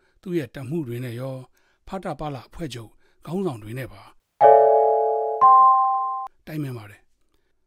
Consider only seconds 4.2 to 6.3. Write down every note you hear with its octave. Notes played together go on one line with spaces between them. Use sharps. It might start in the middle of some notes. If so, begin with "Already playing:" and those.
A4 C#5 D5 E5 F5 G#5
G5 C6